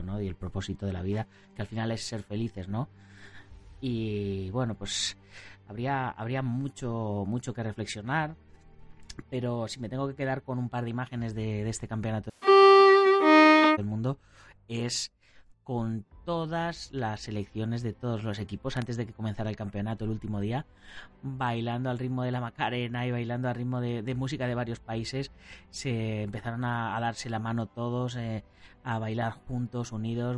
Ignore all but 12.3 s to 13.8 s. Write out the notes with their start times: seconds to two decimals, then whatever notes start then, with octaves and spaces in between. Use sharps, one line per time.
12.45 G4
13.23 D#4